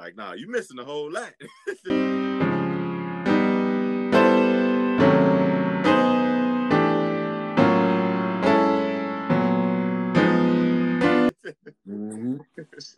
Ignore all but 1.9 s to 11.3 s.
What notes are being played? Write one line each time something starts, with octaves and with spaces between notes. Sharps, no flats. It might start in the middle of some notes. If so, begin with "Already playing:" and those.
Already playing: G3 C4 D#4
C#3 F3 G#3
G3 B3 D#4
G3 B3 E4 A4 C5
C3 D#3 F#3 A3 C#4
B3 D#4 G#4 C5
E3 A3 D4 G4
A2 F#3 A#3 C#4 F4
G#3 C#4 E4 A4
A#2 F#3 B3
F3 G#3 B3 D#4
B3 D4 F4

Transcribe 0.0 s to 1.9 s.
Like, nah, you missing a whole lot.